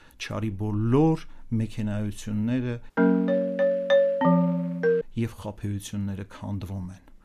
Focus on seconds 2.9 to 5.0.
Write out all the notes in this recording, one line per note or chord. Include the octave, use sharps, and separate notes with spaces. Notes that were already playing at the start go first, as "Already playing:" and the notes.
F#3 A#3 C#4 A#4
C#5
C#5
C#5
F3 C4
A#4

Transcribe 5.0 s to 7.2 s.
եւ խափեությունները քանդվում են։